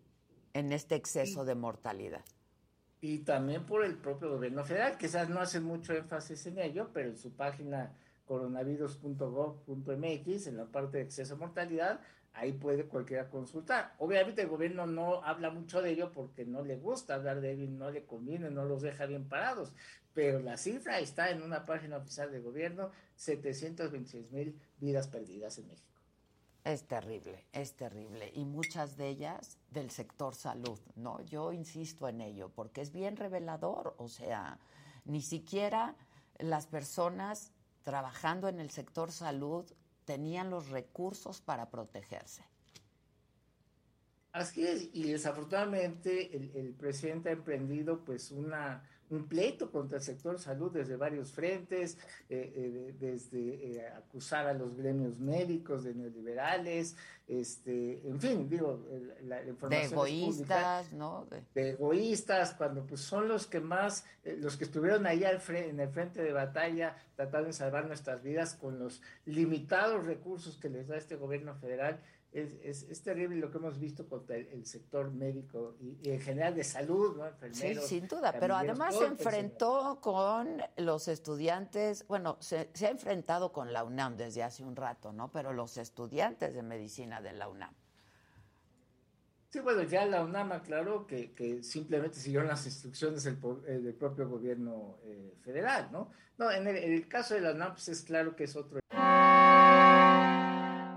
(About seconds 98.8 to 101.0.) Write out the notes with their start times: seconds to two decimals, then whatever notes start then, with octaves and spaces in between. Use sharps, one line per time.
98.93 F#3 A#3 C4 C#5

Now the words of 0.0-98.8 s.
en este exceso de mortalidad. Y también por el propio gobierno federal, quizás no hace mucho énfasis en ello, pero en su página coronavirus.gov.mx, en la parte de exceso de mortalidad, ahí puede cualquiera consultar. Obviamente el gobierno no habla mucho de ello porque no le gusta hablar de ello no le conviene, no los deja bien parados, pero la cifra está en una página oficial del gobierno, 726 mil vidas perdidas en México. Es terrible, es terrible. Y muchas de ellas del sector salud, ¿no? Yo insisto en ello, porque es bien revelador. O sea, ni siquiera las personas trabajando en el sector salud tenían los recursos para protegerse. Así es, y desafortunadamente el, presidente ha emprendido pues una, un pleito contra el sector salud desde varios frentes, eh, eh, desde eh, acusar a los gremios médicos de neoliberales, este, en fin, digo, la, información de egoístas, ¿no? De... egoístas, cuando pues son los que más, los que estuvieron ahí al en el frente de batalla tratando de salvar nuestras vidas con los limitados recursos que les da este gobierno federal es, es, terrible lo que hemos visto contra el, sector médico y, en general de salud, ¿no? Enfermeros, sí, sin duda, pero además se enfrentó con los estudiantes, bueno, se, ha enfrentado con la UNAM desde hace un rato, ¿no? Pero los estudiantes de medicina de la UNAM. Sí, bueno, ya la UNAM aclaró que, que simplemente siguieron las instrucciones del, eh, del propio gobierno eh, federal, ¿no? No, en el, en el, caso de la UNAM, pues es claro que es otro